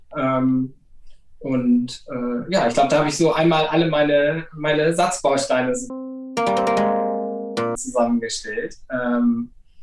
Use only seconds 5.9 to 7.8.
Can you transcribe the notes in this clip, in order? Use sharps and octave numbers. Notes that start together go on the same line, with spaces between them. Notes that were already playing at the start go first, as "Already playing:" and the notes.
Already playing: C4
A#3
G3
C4
A#3
G#3
A#2